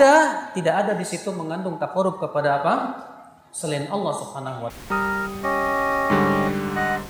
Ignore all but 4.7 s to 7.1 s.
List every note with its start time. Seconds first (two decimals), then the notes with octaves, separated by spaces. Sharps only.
4.90 G3 A#4 A#5 D#6
5.43 C#4 G4 D#5
6.10 G#2 D3 G3
6.76 D#5 F#5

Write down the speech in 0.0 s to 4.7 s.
ada, tidak ada di situ mengandung takarub kepada apa? Selain Allah Subhanahu